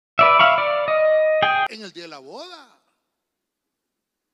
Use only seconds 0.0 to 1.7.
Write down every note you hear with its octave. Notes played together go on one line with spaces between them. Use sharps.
B4 D5 E5
E5 F5 B5 C#6
D5
D#5
G#4 G5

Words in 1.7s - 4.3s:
en el día de la boda.